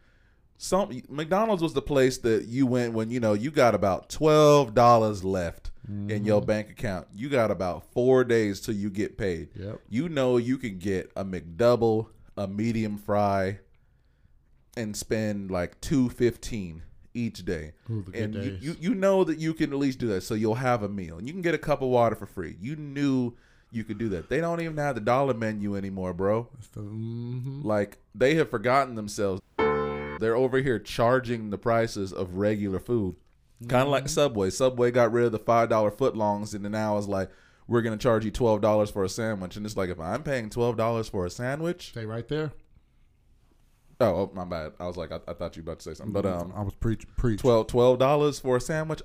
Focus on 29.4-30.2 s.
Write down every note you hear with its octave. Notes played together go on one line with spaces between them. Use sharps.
D2 D3 A4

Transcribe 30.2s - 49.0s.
They're over here charging the prices of regular food. Kind of like Subway. Subway got rid of the five dollar footlongs, and now it's like we're gonna charge you twelve dollars for a sandwich. And it's like if I'm paying twelve dollars for a sandwich, Stay right there. Oh, oh my bad. I was like I, I thought you were about to say something, but um, I was preach preach. 12 dollars for a sandwich.